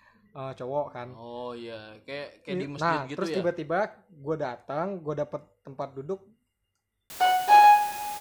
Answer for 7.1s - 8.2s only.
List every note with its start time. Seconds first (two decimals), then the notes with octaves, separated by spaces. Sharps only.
7.20 F#5
7.49 G#5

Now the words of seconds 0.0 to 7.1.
eh, cowok kan. Oh iya, kayak kayak di masjid nah gitu terus ya. tiba-tiba gue datang gue dapet tempat duduk.